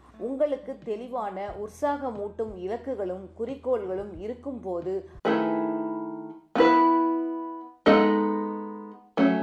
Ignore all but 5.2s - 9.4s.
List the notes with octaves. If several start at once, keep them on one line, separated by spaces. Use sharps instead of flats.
D#3 A3 E4 G#4 B4
B3 E4 B4
G#3 B3 D#4 A4 D#5
F#3 A3 C#4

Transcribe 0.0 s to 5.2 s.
உங்களுக்கு தெளிவான உற்சாகமூட்டும் இலக்குகளும் குறிக்கோள்களும் இருக்கும்போது